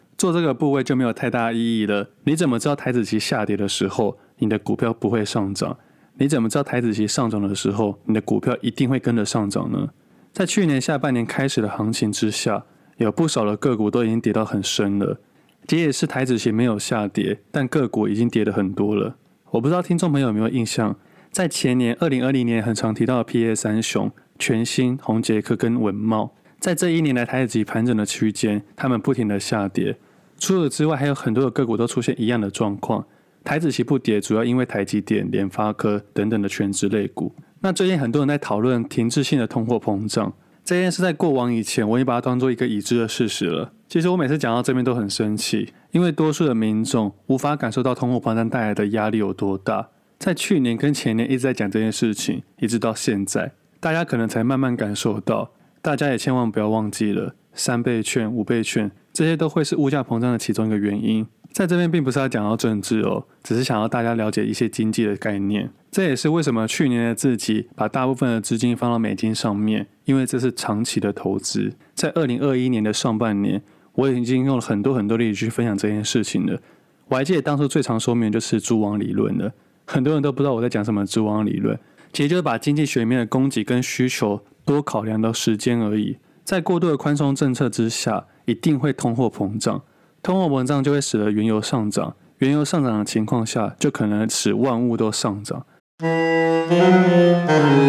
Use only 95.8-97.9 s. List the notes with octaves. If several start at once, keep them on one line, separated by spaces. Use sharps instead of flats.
E3
F3
F#3
F#3
F3
D#3
D3
C#3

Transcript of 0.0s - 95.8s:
做这个部位就没有太大意义了。你怎么知道台子期下跌的时候，你的股票不会上涨？你怎么知道台子期上涨的时候，你的股票一定会跟着上涨呢？在去年下半年开始的行情之下，有不少的个股都已经跌到很深了。跌也是台指期没有下跌，但个股已经跌了很多了。我不知道听众朋友有没有印象？在前年二零二零年很常提到的 PA 三雄，全新、宏捷科跟文茂，在这一年来台指期盘整的区间，他们不停的下跌。除此之外，还有很多的个股都出现一样的状况。台指期不跌，主要因为台积电、联发科等等的权值类股。那最近很多人在讨论停滞性的通货膨胀这件事，在过往以前，我已经把它当做一个已知的事实了。其实我每次讲到这边都很生气，因为多数的民众无法感受到通货膨胀带来的压力有多大。在去年跟前年一直在讲这件事情，一直到现在，大家可能才慢慢感受到。大家也千万不要忘记了，三倍券、五倍券这些都会是物价膨胀的其中一个原因。在这边并不是要讲到政治哦，只是想要大家了解一些经济的概念。这也是为什么去年的自己把大部分的资金放到美金上面，因为这是长期的投资。在二零二一年的上半年，我已经用了很多很多例子去分享这件事情了。我还记得当初最常说明就是蛛网理论的。很多人都不知道我在讲什么蛛网理论，其实就是把经济学里面的供给跟需求多考量到时间而已。在过度的宽松政策之下，一定会通货膨胀，通货膨胀就会使得原油上涨，原油上涨的情况下，就可能使万物都上涨，